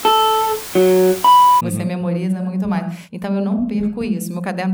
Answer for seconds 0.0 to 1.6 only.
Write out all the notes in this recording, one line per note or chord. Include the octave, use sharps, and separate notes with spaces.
A4
F#3
B5